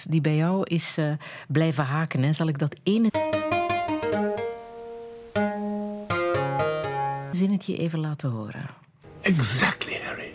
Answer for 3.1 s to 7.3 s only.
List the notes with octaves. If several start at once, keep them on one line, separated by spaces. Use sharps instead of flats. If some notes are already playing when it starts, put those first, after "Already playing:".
D#4
D#4
F4
F4
D#4
A#3
G#3
A#3
G#3
F3
C#3
D#3
C#3